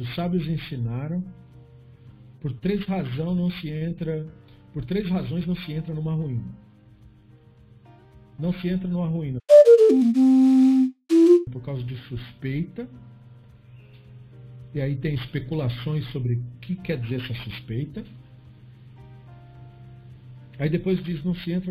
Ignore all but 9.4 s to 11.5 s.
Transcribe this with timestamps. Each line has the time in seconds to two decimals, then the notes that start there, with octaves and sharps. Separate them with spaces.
9.50 D5
9.66 A#4
9.78 A4
9.90 C4
10.02 A#3
10.15 C4
11.10 E4
11.27 F4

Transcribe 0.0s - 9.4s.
Os sábios ensinaram, por três razões não se entra, por três razões não se entra numa ruína. Não se entra numa ruína